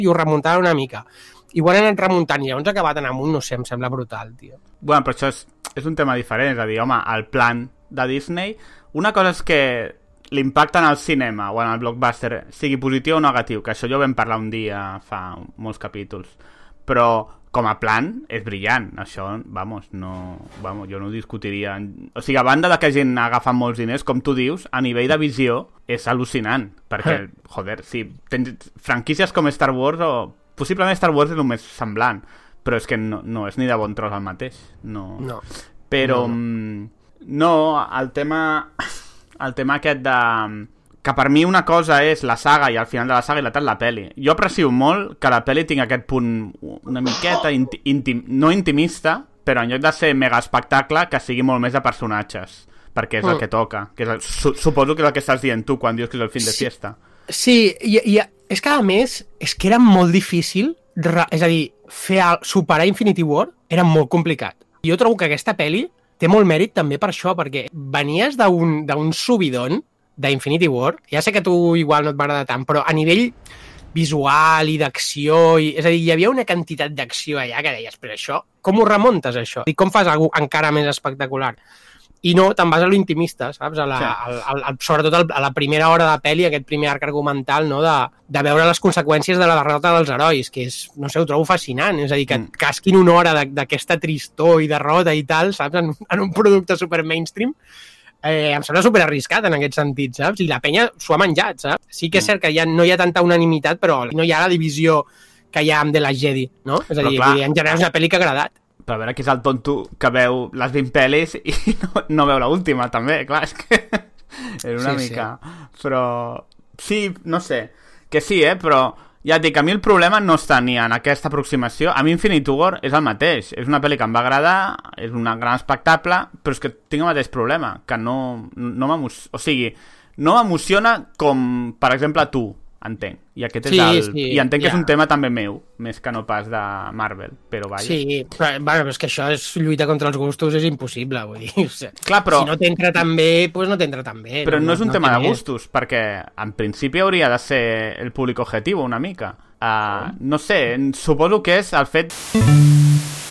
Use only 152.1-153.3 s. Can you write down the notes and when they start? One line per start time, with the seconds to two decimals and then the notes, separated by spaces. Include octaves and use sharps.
152.35 A3
152.41 A2
152.48 D3